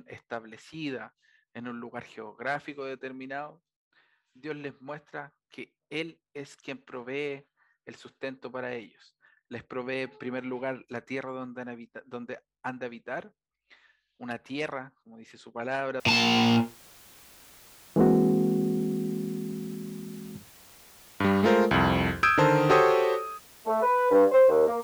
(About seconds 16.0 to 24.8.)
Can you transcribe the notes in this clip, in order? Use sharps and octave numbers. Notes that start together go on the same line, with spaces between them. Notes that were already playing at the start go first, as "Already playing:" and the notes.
A#2 A5
E3 G#3 A#3 C4 F#4
G2 G3
G#3 A3 F4 A#4 C5
C2 F2
D#6 E6 G6 G#6 D7
D3 D#3 A#4 C5 A5
F#4 G4 A4 C5 C#5 D#6
A3
B4
G2
C5
D#2
A#3